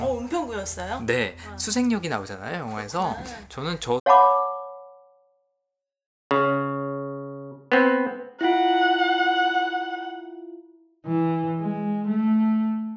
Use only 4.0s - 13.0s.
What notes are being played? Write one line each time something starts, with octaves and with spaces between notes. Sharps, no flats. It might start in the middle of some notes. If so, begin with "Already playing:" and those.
C#5 F5 F#5 A5 B5 D6
C#3
B3 C4
E4 F4 F#5
E3
G#3
A3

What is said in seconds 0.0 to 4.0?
어, 어 은평구였어요? 네, 아. 수색역이 나오잖아요, 영화에서. 그렇구나. 저는 저